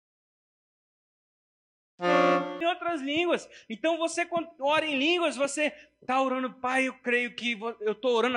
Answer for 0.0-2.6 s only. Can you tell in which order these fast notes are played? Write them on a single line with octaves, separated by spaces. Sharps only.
F3 D4 C#4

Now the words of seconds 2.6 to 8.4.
em outras línguas. Então você quando ora em línguas, você está orando, Pai, eu creio que eu estou orando